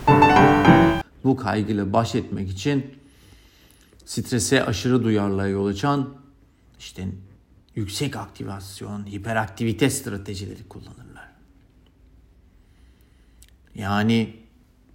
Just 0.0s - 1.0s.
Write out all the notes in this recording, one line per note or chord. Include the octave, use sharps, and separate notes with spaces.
G2 D3 A5
A5
F#5
G2 D3 G5
F#2 E3 G5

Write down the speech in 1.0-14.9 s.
bu kaygıyla baş etmek için strese aşırı duyarlılığa yol açan işte yüksek aktivasyon, hiperaktivite stratejileri kullanırlar. Yani